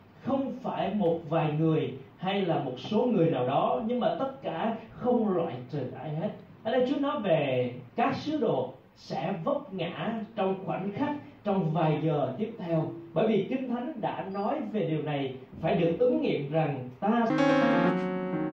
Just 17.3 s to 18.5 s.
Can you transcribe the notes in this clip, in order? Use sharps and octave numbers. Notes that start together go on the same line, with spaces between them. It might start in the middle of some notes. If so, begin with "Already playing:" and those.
Already playing: D#3 C4
C#4
C4
A#3
F3
F#3
D#3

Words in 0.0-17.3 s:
không phải một vài người hay là một số người nào đó, nhưng mà tất cả không loại trừ ai hết. Ở đây Chúa nói về các sứ đồ sẽ vấp ngã trong khoảnh khắc trong vài giờ tiếp theo. Bởi vì kinh thánh đã nói về điều này, phải được ứng nghiệm rằng ta